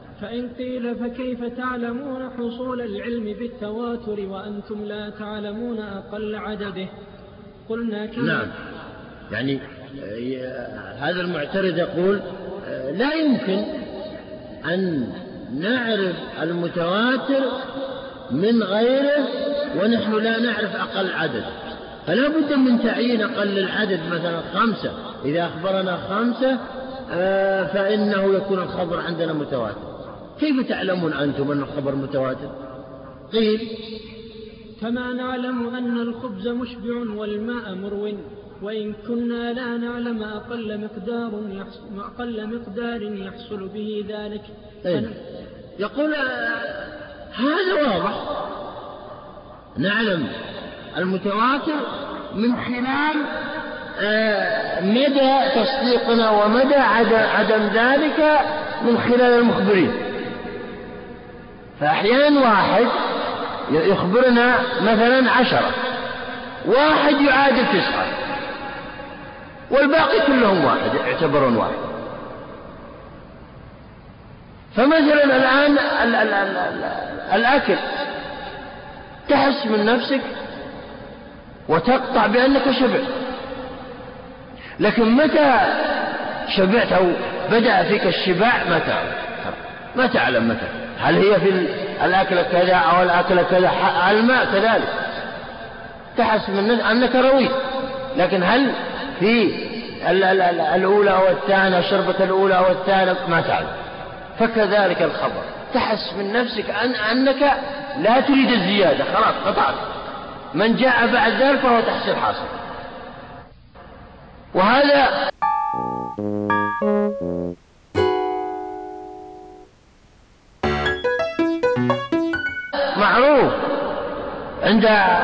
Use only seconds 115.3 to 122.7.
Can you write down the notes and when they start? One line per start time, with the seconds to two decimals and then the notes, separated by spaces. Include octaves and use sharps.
115.42 G#5 A5 D6
115.73 B1
116.18 G#2
116.50 A#5 D6 G#6
116.82 G#3 C#5
117.20 F2
117.95 D#4 F#4 G#4 B4 F#5
120.63 D2
120.86 G#6
121.04 B4
121.19 E5
121.39 E4
121.63 B4
121.76 B2
121.90 C#5
122.12 E4
122.33 F#6
122.46 C#7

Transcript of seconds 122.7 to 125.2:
معروف عند